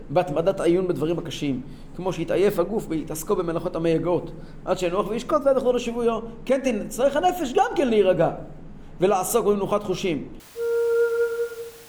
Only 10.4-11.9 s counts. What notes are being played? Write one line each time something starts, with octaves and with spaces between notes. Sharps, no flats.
A#4